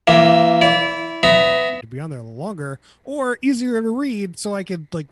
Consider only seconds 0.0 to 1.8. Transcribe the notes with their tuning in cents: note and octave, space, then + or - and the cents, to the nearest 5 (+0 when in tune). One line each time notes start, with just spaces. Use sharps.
E3 +25 A#3 -5 E5 +0
E4 +0 D5 -35
B3 +25 E5 +10 A#5 +5